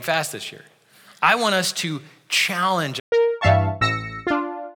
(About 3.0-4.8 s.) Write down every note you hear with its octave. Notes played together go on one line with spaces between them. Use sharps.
A#4
G2 E3 E5 F5 A5 C#6
A1 E6 A#6 C#7
D4 F4